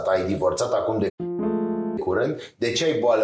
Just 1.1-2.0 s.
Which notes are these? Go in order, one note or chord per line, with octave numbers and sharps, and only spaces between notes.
F3
G#3
A3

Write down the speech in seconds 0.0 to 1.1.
ta, ai divorțat acum de